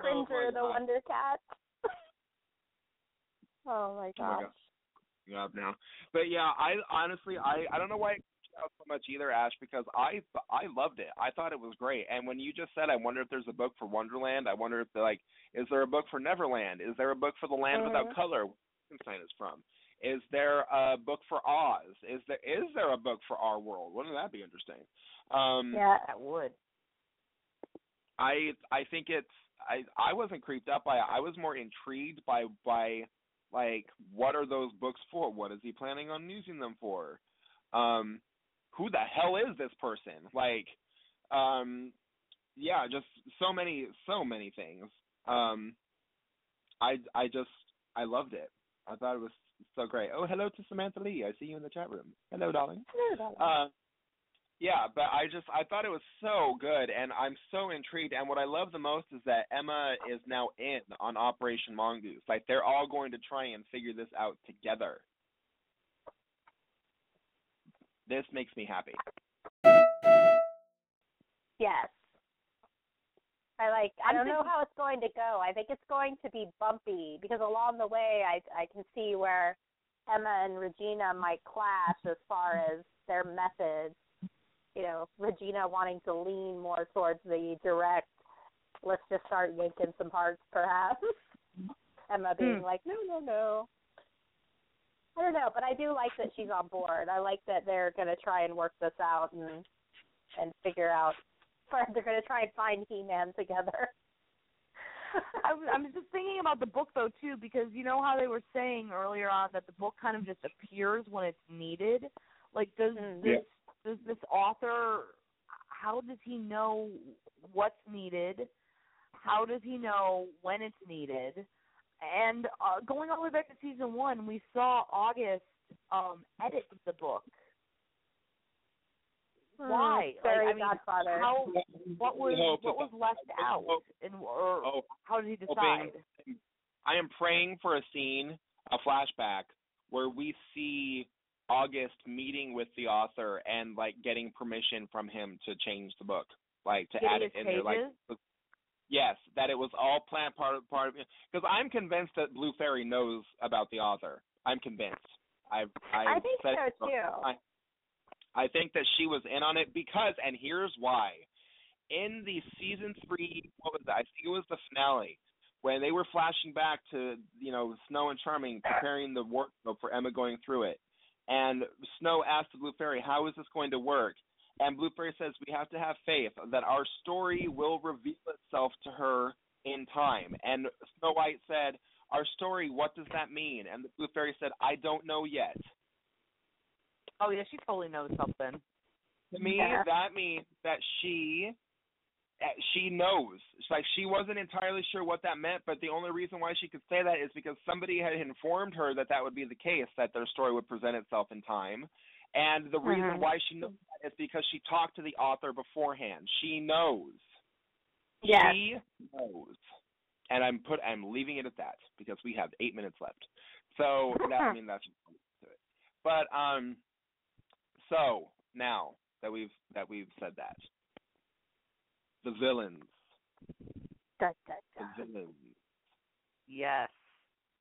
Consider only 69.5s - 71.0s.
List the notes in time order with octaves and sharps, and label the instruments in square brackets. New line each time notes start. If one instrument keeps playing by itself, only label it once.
[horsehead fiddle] E5
E5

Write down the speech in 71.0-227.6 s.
yes. I like. I don't know how it's going to go. I think it's going to be bumpy because along the way, I I can see where Emma and Regina might clash as far as their methods. You know, Regina wanting to lean more towards the direct. Let's just start yanking some hearts, perhaps. Emma being Hmm. like, no, no, no. I don't know, but I do like that she's on board. I like that they're going to try and work this out and and figure out. They're going to try and find He-Man together. I was, I was just thinking about the book though too, because you know how they were saying earlier on that the book kind of just appears when it's needed. Like, does Mm. this does this author? How does he know what's needed? How does he know when it's needed? And uh, going all the way back to season one, we saw August um edit the book. Why? Mm, Fairy like, I mean, Godfather. how? What was Hope what was left out, and or Oh, how did he hoping- decide? I am praying for a scene, a flashback, where we see August meeting with the author and like getting permission from him to change the book, like to add it in there, like Pages? yes, that it was all planned part of part of it. Because I'm convinced that Blue Fairy knows about the author. I'm convinced. I've I, I think said so, too. I, I think that she was in on it because, and here's why. In the season three, what was that? I think it was the finale when they were flashing back to you know Snow and Charming preparing the wardrobe for Emma going through it, and Snow asked the Blue Fairy, "How is this going to work?" And Blue Fairy says, "We have to have faith that our story will reveal itself to her in time." And Snow White said, "Our story, what does that mean?" And the Blue Fairy said, "I don't know yet." Oh yeah, she totally knows something. To me, Yeah. that means that she she knows. It's like she wasn't entirely sure what that meant, but the only reason why she could say that is because somebody had informed her that that would be the case, that their story would present itself in time. And the reason Mhm. why she knows that is because she talked to the author beforehand. She knows. Yes. She knows. And I'm put I'm leaving it at that because we have eight minutes left. So that I mean that's to it. But um so now that we've that we've said that. The villains. Da, da, The villains. Yes.